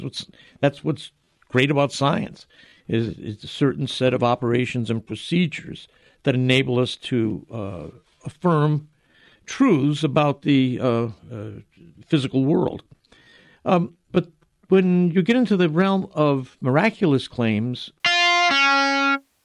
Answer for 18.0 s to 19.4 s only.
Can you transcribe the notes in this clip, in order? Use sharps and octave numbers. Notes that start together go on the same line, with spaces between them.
F4
C#4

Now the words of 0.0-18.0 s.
what's that's what's great about science is a certain set of operations and procedures that enable us to uh, affirm truths about the uh, uh, physical world. Um, when you get into the realm of miraculous claims,